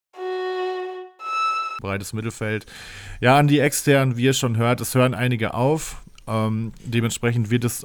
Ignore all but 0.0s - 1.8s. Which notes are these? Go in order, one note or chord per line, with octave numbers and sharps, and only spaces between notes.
F#4
E6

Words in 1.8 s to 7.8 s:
breites Mittelfeld. Ja, an die externen, wie ihr schon hört, es hören einige auf. Ähm, dementsprechend wird es